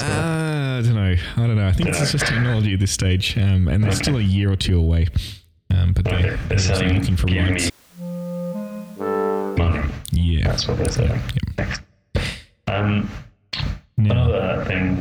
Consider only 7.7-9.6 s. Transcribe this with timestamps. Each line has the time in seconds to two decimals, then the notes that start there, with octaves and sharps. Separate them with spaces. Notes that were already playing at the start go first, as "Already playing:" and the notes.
7.92 F3
8.54 G#3
8.98 G2 A4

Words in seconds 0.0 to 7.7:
Uh, I don't know. I don't know. I think it's just technology at this stage, um, and they're Okay. still a year or two away. Um, but they, Okay, they're they're selling looking for rights.